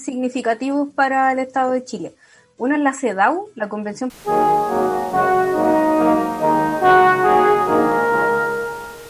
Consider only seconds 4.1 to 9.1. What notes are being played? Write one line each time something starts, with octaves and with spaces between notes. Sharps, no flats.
D#2 D#3 F#3 G#4
G#1 F#2 F#3 A#3 F#4
F#2 C#3 G#3 F#4
G#1 G#2 F#3 A#3 D#4
G#2 F#3 A#3
D#2 D#3 G#3 D#4
C#2 C#3 F#3 F#4
D#2 C#3 F#3 G#4
A#1 G#2 D#3 A#3 A#4
C#2 C#3 G#3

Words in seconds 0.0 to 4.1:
significativos para el Estado de Chile. Uno es la CEDAW, la Convención